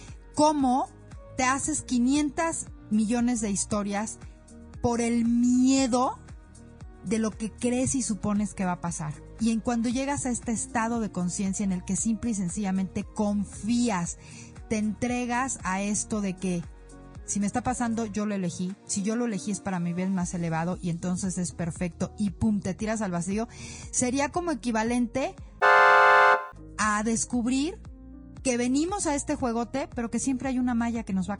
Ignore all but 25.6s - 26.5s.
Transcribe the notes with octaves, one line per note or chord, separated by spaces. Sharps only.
G#4 C5 D5 F5 F#5 A5